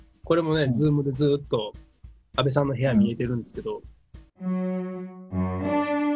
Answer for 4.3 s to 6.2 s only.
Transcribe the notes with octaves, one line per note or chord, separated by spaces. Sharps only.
F#3
F#2
D4